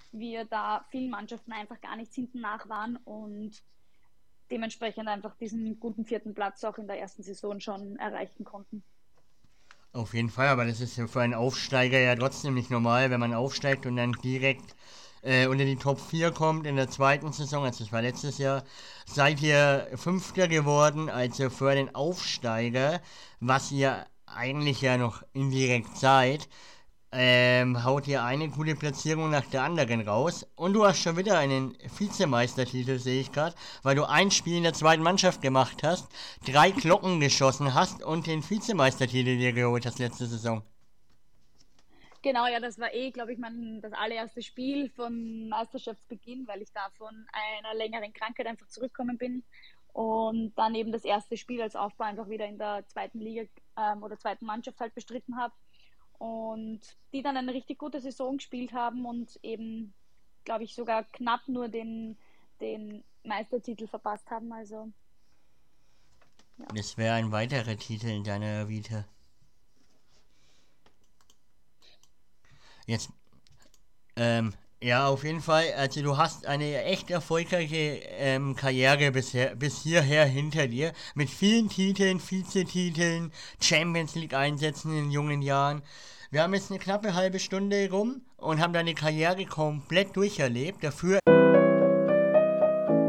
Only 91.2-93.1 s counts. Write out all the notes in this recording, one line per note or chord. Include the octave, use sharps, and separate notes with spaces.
E3 G3 C4 B4
C#5
C#5
D5
D#5
D#5
E3 A3 C#4 D5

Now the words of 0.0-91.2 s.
wir da vielen Mannschaften einfach gar nichts hinten nach waren und dementsprechend einfach diesen guten vierten Platz auch in der ersten Saison schon erreichen konnten. Auf jeden Fall, aber das ist ja für einen Aufsteiger ja trotzdem nicht normal, wenn man aufsteigt und dann direkt äh, unter die Top 4 kommt in der zweiten Saison, also das war letztes Jahr, seid ihr Fünfter geworden, also für den Aufsteiger, was ihr eigentlich ja noch indirekt seid, ähm, haut ihr eine gute Platzierung nach der anderen raus. Und du hast schon wieder einen Vizemeistertitel, sehe ich gerade, weil du ein Spiel in der zweiten Mannschaft gemacht hast, drei Glocken geschossen hast und den Vizemeistertitel dir geholt hast letzte Saison. Genau, ja, das war eh, glaube ich, mein, das allererste Spiel von Meisterschaftsbeginn, weil ich da von einer längeren Krankheit einfach zurückgekommen bin und dann eben das erste Spiel als Aufbau einfach wieder in der zweiten Liga ähm, oder zweiten Mannschaft halt bestritten habe und die dann eine richtig gute Saison gespielt haben und eben, glaube ich, sogar knapp nur den, den Meistertitel verpasst haben. Also ja. Das wäre ein weiterer Titel in deiner Vita. Jetzt, ähm, ja, auf jeden Fall. Also du hast eine echt erfolgreiche ähm, Karriere bisher, bis hierher hinter dir. Mit vielen Titeln, Vizetiteln, Champions League Einsätzen in jungen Jahren. Wir haben jetzt eine knappe halbe Stunde rum und haben deine Karriere komplett durcherlebt. Dafür